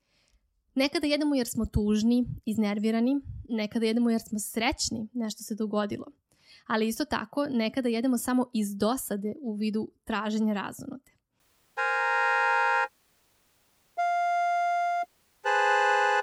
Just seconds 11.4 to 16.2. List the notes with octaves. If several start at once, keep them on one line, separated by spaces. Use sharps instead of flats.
A#4 C5 G#5 A#5
F5
G#4 B4 C5 A5 F#6